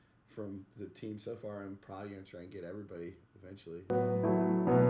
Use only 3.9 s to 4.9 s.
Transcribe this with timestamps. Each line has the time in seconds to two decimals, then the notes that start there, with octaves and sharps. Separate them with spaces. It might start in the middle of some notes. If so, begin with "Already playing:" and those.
Already playing: A2 F#3 B3 F#4 B4
4.23 F#3 A3 E4
4.67 B2 F#3 B3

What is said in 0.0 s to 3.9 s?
from the team so far. I'm probably gonna try and get everybody eventually.